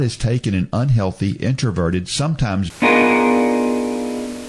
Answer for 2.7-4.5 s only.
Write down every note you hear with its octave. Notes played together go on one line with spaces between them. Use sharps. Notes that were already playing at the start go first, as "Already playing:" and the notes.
B3 D4 D#4 F4 G#4 A#4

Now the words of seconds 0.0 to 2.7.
has taken an unhealthy, introverted, sometimes